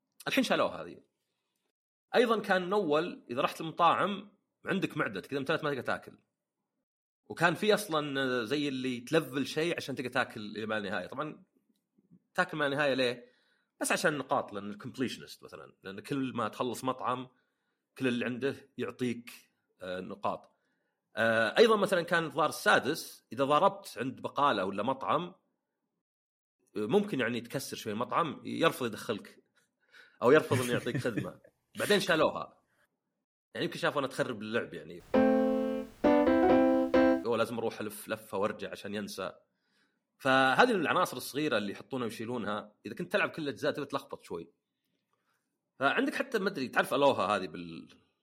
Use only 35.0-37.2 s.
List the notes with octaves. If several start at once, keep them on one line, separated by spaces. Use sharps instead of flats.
A3 C4
B3 D4
C4 E4
F#4
C4 E4
C4 E4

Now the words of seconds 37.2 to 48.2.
أوه لازم أروح ألف لفة وأرجع عشان ينسى. فهذه العناصر الصغيرة اللي يحطونها ويشيلونها إذا كنت تلعب كل الأجزاء تبي تلخبط شوي. فعندك حتى ما أدري تعرف aloha هذه بال